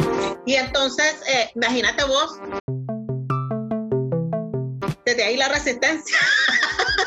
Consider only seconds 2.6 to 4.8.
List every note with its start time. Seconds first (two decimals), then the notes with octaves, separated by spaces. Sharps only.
2.68 C3
2.89 A3
3.09 C3
3.30 C3 D6 E6
3.51 A3
3.71 A3
3.92 C3
4.12 E3
4.33 A3
4.54 C3